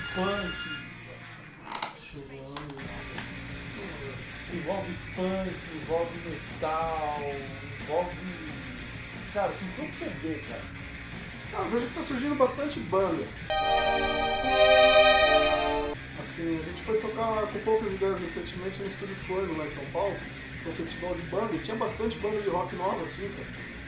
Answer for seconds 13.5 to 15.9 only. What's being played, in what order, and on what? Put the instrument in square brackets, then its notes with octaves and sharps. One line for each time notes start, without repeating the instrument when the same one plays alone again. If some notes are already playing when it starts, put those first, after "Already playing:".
Already playing: [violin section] D#5 G5
A#3 D4 G4
C4 G4 D#5 G5
D4 F4 A4